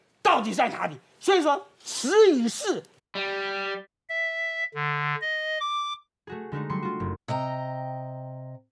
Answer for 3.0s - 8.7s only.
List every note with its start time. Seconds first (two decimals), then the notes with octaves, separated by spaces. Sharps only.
3.15 G3
4.10 E5
4.74 D3
5.21 D#5
5.60 D6
6.27 A3 F#4 G#4
6.52 D3 G#3 A3 D#4
6.69 F#3 G3 C6 C#7
6.83 F4 F#4
7.00 F#1
7.28 C3 D#5 G5 A#5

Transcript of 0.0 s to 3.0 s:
到底在哪里？所以说，时与势